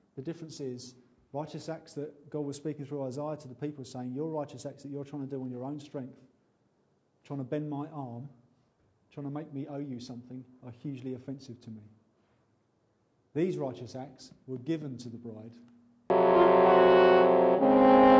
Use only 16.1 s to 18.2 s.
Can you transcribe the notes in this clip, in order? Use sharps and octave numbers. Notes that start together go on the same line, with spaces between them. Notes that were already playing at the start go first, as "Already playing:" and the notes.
Already playing: F2 C3 F#3
F4
F#4
D#2 C#3 G#3 C4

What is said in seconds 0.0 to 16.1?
The difference is righteous acts that God was speaking through Isaiah to the people, saying, Your righteous acts that you're trying to do on your own strength, trying to bend my arm, trying to make me owe you something, are hugely offensive to me. These righteous acts were given to the bride